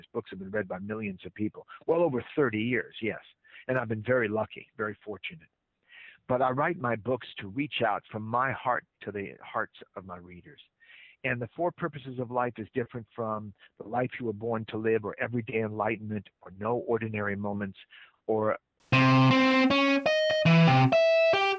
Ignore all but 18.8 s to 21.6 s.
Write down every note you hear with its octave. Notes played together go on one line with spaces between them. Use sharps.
C3
C4
C#4
D#5
D#5
E3
C3
E5
G4